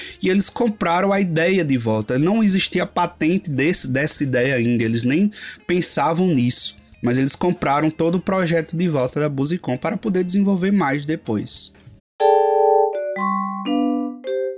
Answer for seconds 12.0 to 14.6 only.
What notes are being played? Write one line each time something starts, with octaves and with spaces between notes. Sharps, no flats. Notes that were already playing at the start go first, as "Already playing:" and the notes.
G#4 A4 D5 G5 A5
F#4 D5
G3 C6 C#6
B3 D4 B4 F5
G4 C5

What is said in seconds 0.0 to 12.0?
E eles compraram a ideia de volta. Não existia patente desse, dessa ideia ainda, eles nem pensavam nisso. Mas eles compraram todo o projeto de volta da Busicom para poder desenvolver mais depois.